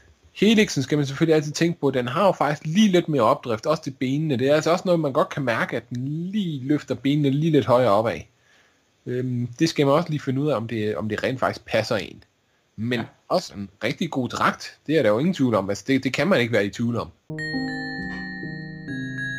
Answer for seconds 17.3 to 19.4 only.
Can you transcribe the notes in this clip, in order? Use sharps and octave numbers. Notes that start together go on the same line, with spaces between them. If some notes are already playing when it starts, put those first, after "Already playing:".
Already playing: D#3
A#6
C4
A6
F#3
D#3
C3 G#6
G#6